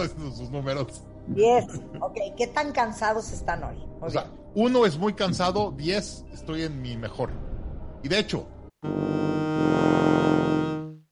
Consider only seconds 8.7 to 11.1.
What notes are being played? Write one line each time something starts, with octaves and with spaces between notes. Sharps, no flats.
G1 D#3
F1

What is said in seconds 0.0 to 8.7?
haciendo sus números. 10. Ok, ¿qué tan cansados están hoy? o sea, uno es muy cansado, 10 estoy en mi mejor. Y de hecho,